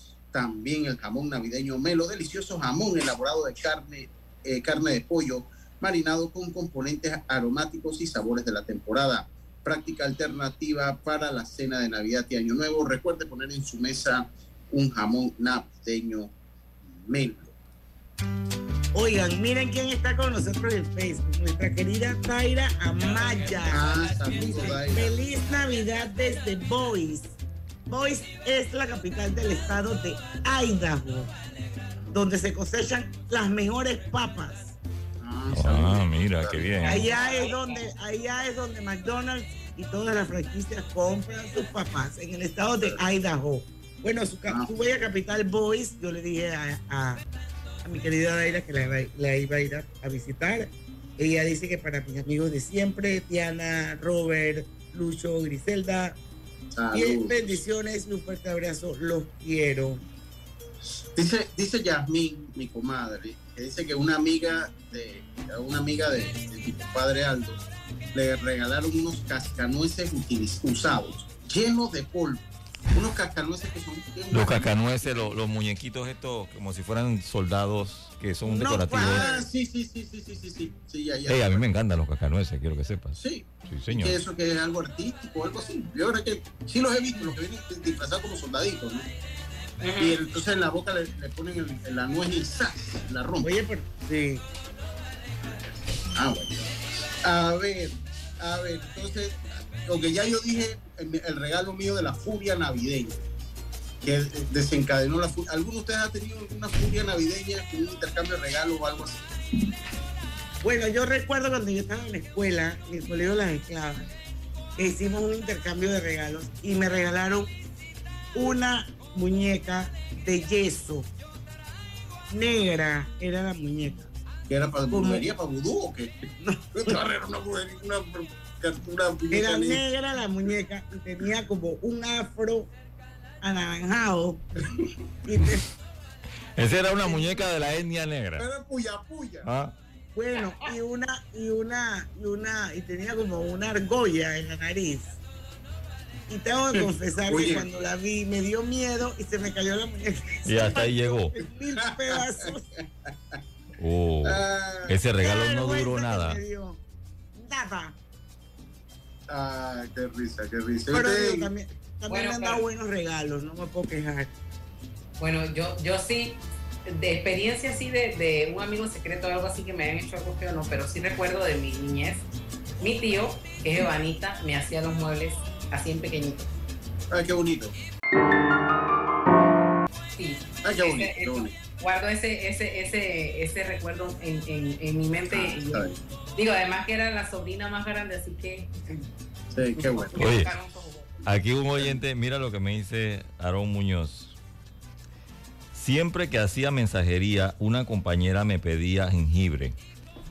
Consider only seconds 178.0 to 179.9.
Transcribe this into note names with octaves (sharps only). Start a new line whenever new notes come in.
C7
D#2 D3 G3 A#6
A6
F6
D#6
D6
C6
G1 G2 F3 A#5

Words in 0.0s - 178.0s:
También el jamón navideño Melo, delicioso jamón elaborado de carne, eh, carne de pollo, marinado con componentes aromáticos y sabores de la temporada. Práctica alternativa para la cena de Navidad y Año Nuevo. Recuerde poner en su mesa un jamón navideño Melo. Oigan, miren quién está con nosotros en Facebook. Nuestra querida Taira Amaya. Ah, saludos. Feliz Navidad desde Boise. Boise es la capital del estado de Idaho, donde se cosechan las mejores papas. Ah, mira, qué bien. Allá es donde, allá es donde McDonald's y todas las franquicias compran sus papas, en el estado de Idaho. Bueno, su, su bella capital, Boise, yo le dije a, a- a mi querida Daira que la, iba- la iba a ir a, a visitar. Ella dice que para mis amigos de siempre, Diana, Robert, Lucho, Griselda, Salud. bien bendiciones y un fuerte abrazo, los quiero. Dice, dice Yasmín, mi comadre, que dice que una amiga de una amiga de, de mi padre Aldo le regalaron unos cascanueces utiliz- usados, llenos de polvo. Unos cacanueces que son. Los cacanueces, los, muñequitos estos, como si fueran soldados que son no, decorativos. Ah, sí, sí, sí, sí, sí, sí. sí, a mí me encantan los cacanueces, quiero que sepas. Sí. Sí, señor. Que eso que es algo artístico, algo así. Yo creo que sí los he visto, los que vienen disfrazados como soldaditos, ¿no? Y entonces en la boca le, ponen el, el, la nuez y ¡zas! la rompen. Oye, pero. Sí. Ah, bueno. A ver, a ver, entonces lo que ya yo dije, el, el regalo mío de la furia navideña, que desencadenó la furia. ¿Alguno de ustedes ha tenido alguna furia navideña, un intercambio de regalos o algo así? Bueno, yo recuerdo cuando yo estaba en la escuela, en el Colegio de las Esclavas, que hicimos un intercambio de regalos y me regalaron una muñeca de yeso. Negra era la muñeca. ¿Que era para brujería, para vudú o qué? No, una una, una muñeca Era negra. la muñeca y tenía como un afro anaranjado. Y te- Esa era una muñeca de la etnia negra. Era puya puya. Ah, bueno, y una, y una, y una, y tenía como una argolla en la nariz. Y tengo que confesar Oye. que cuando la vi me dio miedo y se me cayó la muñeca. y hasta ahí llegó. Mil pedazos. Oh, ese regalo no duró nada. Nada. Ay, qué risa, qué risa. Pero también, también Bueno, me han dado pero- buenos regalos, no me puedo quejar. Bueno, yo, yo sí, de experiencia así de, de un amigo secreto o algo así que me hayan hecho algo feo, no, pero sí recuerdo de mi niñez. Mi tío, que es ebanita, me hacía los muebles así en pequeñito. Ay, qué bonito.